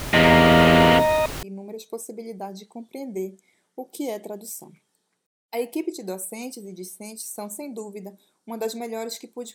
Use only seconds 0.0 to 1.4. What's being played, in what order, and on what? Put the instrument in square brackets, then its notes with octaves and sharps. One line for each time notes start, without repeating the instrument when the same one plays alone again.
[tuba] E2 [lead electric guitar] C3 A#3 [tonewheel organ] D#5 A#5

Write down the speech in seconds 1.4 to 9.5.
inúmeras possibilidades de compreender o que é tradução. A equipe de docentes e discentes são, sem dúvida, uma das melhores que pude